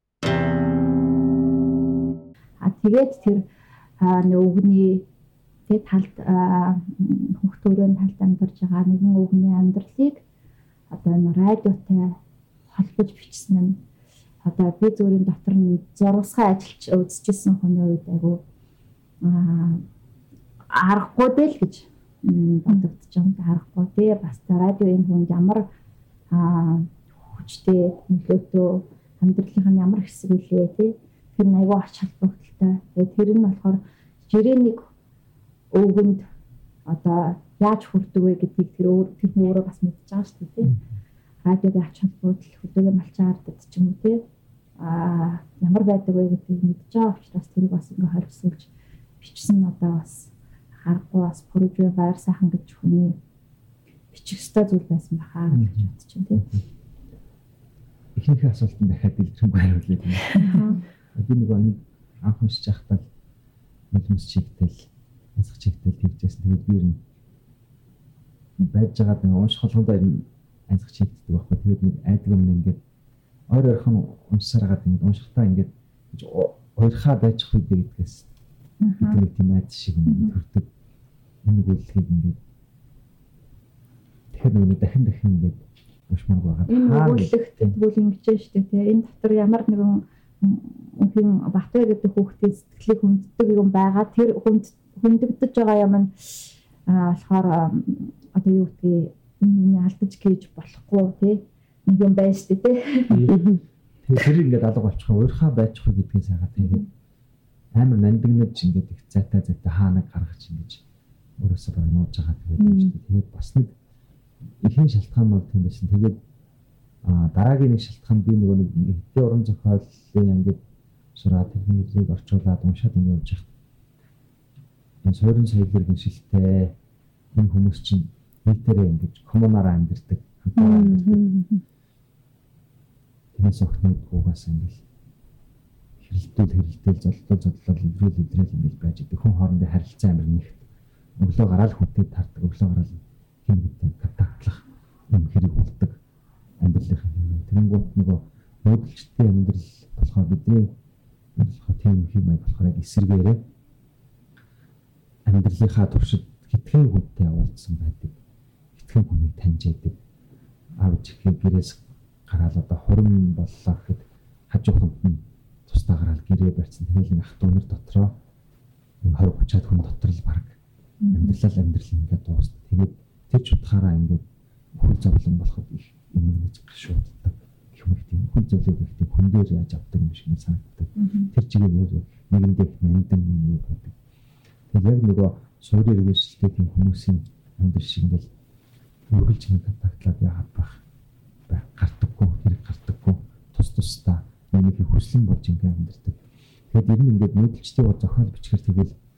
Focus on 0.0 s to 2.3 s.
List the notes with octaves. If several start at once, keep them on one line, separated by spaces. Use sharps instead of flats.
E2 C3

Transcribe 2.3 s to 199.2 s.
А тэгээд тэр нөгөөний тэгээд талд хөхтөрийн талд амьдарч байгаа нэгэн өвгний амьдралыг одоо энэ радиотой холбож бичсэн нь одоо би зөвөрийн дотор нь зурвасгаа ажиллаж үзчихсэн хүний үед айгу аргагүй дээ л гэж бодогдож байгаа харахгүй тий бас радио энэ хүнд ямар хүчтэй нөлөөтэй амьдралынх нь ямар хэсэг үлээ тий тэр айгу ач холбогдолтой. Тэгээ тэр нь болохоор жирээнийг өвгөнд одоо яаж хүрдэг вэ гэдгийг тэр өөр тэр өөрөө бас мэдчихэж байгаа шүү дээ. Радиогийн ач холбогдол хөдөөгийн малчаардад ч юм уу тийм. Аа ямар байдаг вэ гэдгийг мэдчихэж байгаа учраас тэрийг бас ингээ хоригсуулж бичсэн одоо бас харахгүй бас project байр сайхан гэж хүний бичих ёстой зүйл байсан бахаа гэж бодож байна тийм. ихнийхээ асуултанд дахиад дэлгэрэнгүй хариулъя. Би нөгөө анх уншиж байхдаа нулимс чигтэл язх чигтэл тэгжсэн. Тэгээд би ер нь байж байгаад нэг унших болгондоо энэ язх чигтдэг байхгүй. Тэгээд нэг айдаг юм ингээд ойр ойрхон уншсаар хагаад ингээд уншихтаа ингээд уурхаа байж хуйдэ гэдгээс нэг тийм айд шиг юм төрдөг. Энэ үйлдэлийг ингээд тэгэхээр нэг дахин дахин ингээд уншмаг байгаа. Энэ өгүүлэгт тэгвэл ингэж дээ тий. Энэ дотор ямар нэгэн үнхэн Батбай гэдэг хүүхдийн сэтгэлийг хүнддэг юм байгаа. Тэр хүнд хүндэгдэж байгаа юм нь болохоор одоо юу гэдгийг энэ алдаж гэж болохгүй тий. Нэг юм байж тээ тий. Тэр ингээд алга болчих уурхаа байчих гэдгээс яагаад тэгээд амар нандинаж ингээд их зайтай зайтай хаанаг гаргаж ингэж өөрөөсөө баг нууж байгаа тэгээд. Тэгээд бас нэг ихэнх шалтгаан бол тийм байсан. Тэгээд дараагийн нэг шалтгаан би нөгөө нэг ингээ хитэ уран зохиолын ангид сураад техникийг орчуулад уншаад ингээ явж байгаа. Энэ суурин соёлын гиншилтэй энэ хүмүүс чинь нийтээрээ ингэж коммунаараа амьдэрдэг. Тиймээс охинууд угаас ингээл хэрэлдэл хэрэлдэл золдол зодлол идрэл идрэл ингээл байж идэг. Хүн хоорондын харилцаа амир нэгт. Өглөө гараал хүнтэй тардаг, өглөө гараал хин гэдэг контактлах юм хэрэг болдог амьдралын юм. Тэнгуут нөгөө нүүдэлчтэй амьдрал болохоор бидний болохоор тийм хэм маяг болохоор яг эсэргээрээ амьдралынхаа туршид хитгэн хүнтэй уулзсан байдаг. Хитгэн хүнийг таньж яадаг. Аав чихээ гэрээс гараад одоо хурим боллоо гэхэд хажууханд нь тусдаа гараад гэрээ барьсан. Тэгээл энэ ах トゥ нар дотроо 20 30-аад хүн дотор л баг амьдрал амьдрал ингээд дуусна. Тэгээд тэр ч утгаараа ингээд хөл зовлон болоход их юм гэж шууддаг гэх мэт тийм хөл зовлон их тийм хүн дээр яаж авдаг юм шиг санагддаг. Тэр чигээр нэгэндээ их нандин юм юу гэдэг. Тэгээд яг нөгөө суурь иргэншилтэй тийм хүмүүсийн амьдрал шиг ингээл үргэлж нэг контактлаад яагаад байх байх гардаггүй хэрэг гардаггүй тус тусдаа нэг хүслэн болж ингээм амьдэрдэг. Тэгээд ер нь ингээд нүүдэлчдийн зохиол бичгээр тэгэл